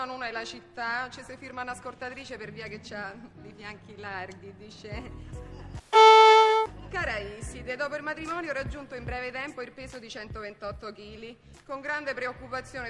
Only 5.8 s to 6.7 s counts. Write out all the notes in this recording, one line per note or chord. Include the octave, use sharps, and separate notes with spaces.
A4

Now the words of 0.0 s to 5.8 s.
non è la città, ci si firma una scortatrice per via che ha i fianchi larghi, dice.